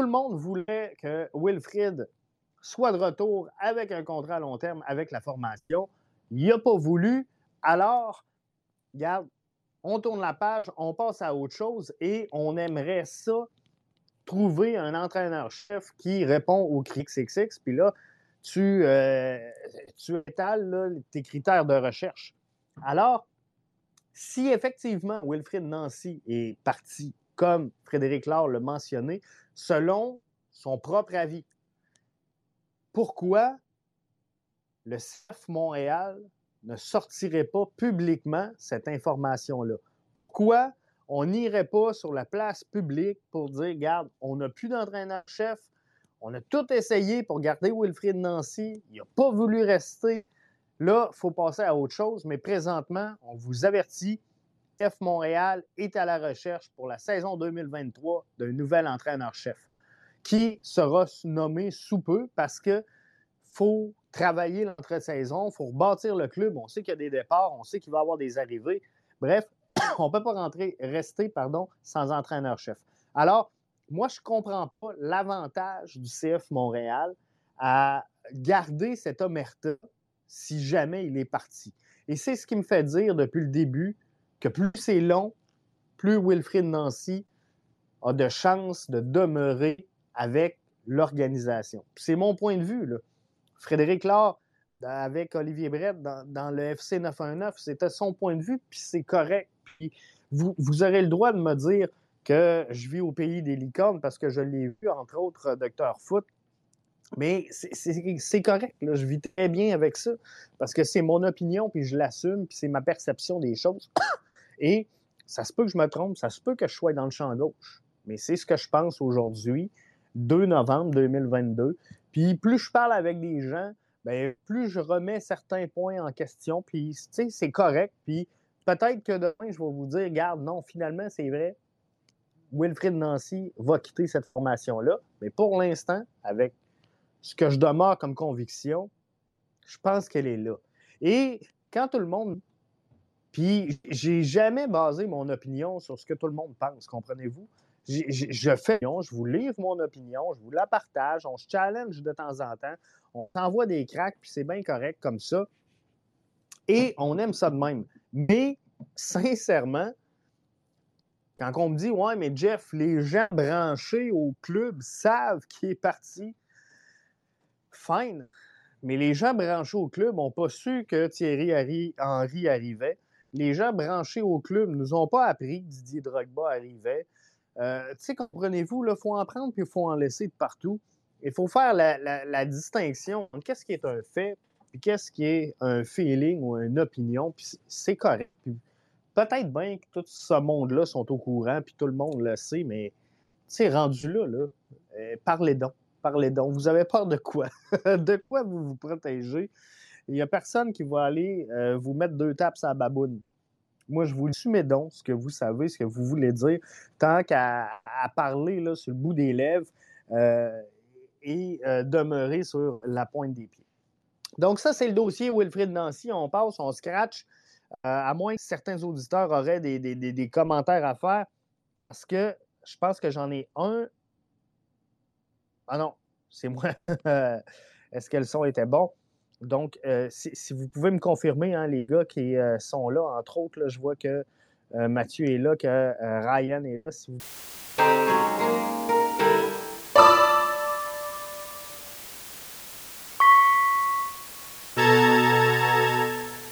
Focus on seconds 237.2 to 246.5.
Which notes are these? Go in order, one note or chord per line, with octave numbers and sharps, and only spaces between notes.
D3 C4 D#4 G4
F#3 G#3 C#4
G#3 A#3 A#4
A#4
D3 G3 E4 A#4
D5 A5 B5 D6 E6
C#6 B6
B2 A4 A5 A#5 G#6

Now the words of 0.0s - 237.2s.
le monde voulait que Wilfrid soit de retour avec un contrat à long terme avec la formation. Il n'a pas voulu. Alors, regarde, on tourne la page, on passe à autre chose et on aimerait ça trouver un entraîneur-chef qui répond aux cris XX, puis là, tu, euh, étales tes critères de recherche. Alors, si effectivement Wilfrid Nancy est parti, comme Frédéric Laure l'a mentionné, selon son propre avis, pourquoi le CF Montréal ne sortirait pas publiquement cette information-là? Pourquoi on n'irait pas sur la place publique pour dire, regarde, on n'a plus d'entraîneur-chef, on a tout essayé pour garder Wilfried Nancy, il n'a pas voulu rester. Là, il faut passer à autre chose, mais présentement, on vous avertit, F Montréal est à la recherche pour la saison 2023 d'un nouvel entraîneur-chef qui sera nommé sous peu parce que faut travailler l'entre-saison, il faut rebâtir le club. On sait qu'il y a des départs, on sait qu'il va y avoir des arrivées. Bref, on ne peut pas rentrer, rester pardon, sans entraîneur-chef. Alors, moi, je ne comprends pas l'avantage du CF Montréal à garder cet omerta si jamais il est parti. Et c'est ce qui me fait dire depuis le début que plus c'est long, plus Wilfrid Nancy a de chances de demeurer avec l'organisation. C'est mon point de vue. Là. Frédéric Laure, avec Olivier Brett dans, le FC 919, c'était son point de vue, puis c'est correct vous, vous aurez le droit de me dire que je vis au pays des licornes parce que je l'ai vu, entre autres, Docteur Foot. Mais c'est correct, je vis très bien avec ça parce que c'est mon opinion, puis je l'assume, puis c'est ma perception des choses. Et ça se peut que je me trompe, ça se peut que je sois dans le champ gauche. Mais c'est ce que je pense aujourd'hui, 2 novembre 2022. Puis plus je parle avec des gens, ben plus je remets certains points en question, puis c'est correct. Puis Peut-être que demain, je vais vous dire, regarde, non, finalement, c'est vrai, Wilfrid Nancy va quitter cette formation-là. Mais pour l'instant, avec ce que je demeure comme conviction, je pense qu'elle est là. Et quand tout le monde. Puis, j'ai jamais basé mon opinion sur ce que tout le monde pense, comprenez-vous? Je fais, je vous livre mon opinion, je vous la partage, on se challenge de temps en temps, on s'envoie des cracks, puis c'est bien correct comme ça. Et on aime ça de même. Mais, sincèrement, quand on me dit, ouais, mais Jeff, les gens branchés au club savent qui est parti, fine. Mais les gens branchés au club n'ont pas su que Thierry Henry arrivait. Les gens branchés au club ne nous ont pas appris que Didier Drogba arrivait. Euh, tu sais, comprenez-vous, il faut en prendre puis il faut en laisser de partout. il faut faire la, distinction qu'est-ce qui est un fait puis qu'est-ce qui est un feeling ou une opinion, puis c'est correct. peut-être bien que tout ce monde-là sont au courant, puis tout le monde le sait, mais c'est rendu là, là. Euh, parlez donc, parlez donc. Vous avez peur de quoi? de quoi vous vous protégez? Il n'y a personne qui va aller euh, vous mettre deux tapes à la baboune. Moi, je vous soumets donc, ce que vous savez, ce que vous voulez dire, tant qu'à parler sur le bout des lèvres euh, et demeurer sur la pointe des pieds. Donc, ça, c'est le dossier Wilfrid Nancy. On passe, on scratch, à moins que certains auditeurs auraient des commentaires à faire, parce que je pense que j'en ai un. Ah non, c'est moi. Est-ce que le son était bon? Donc, euh, si, vous pouvez me confirmer, hein, les gars qui euh, sont là, entre autres, je vois que euh, Mathieu est là, que Ryan est là. Si vous